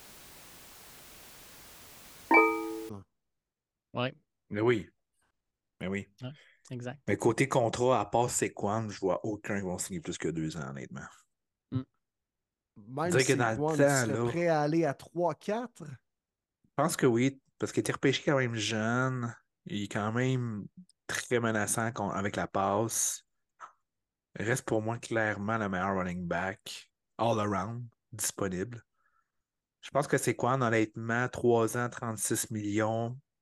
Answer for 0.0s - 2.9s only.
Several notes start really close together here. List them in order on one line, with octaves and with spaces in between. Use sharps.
E4 G#5 A4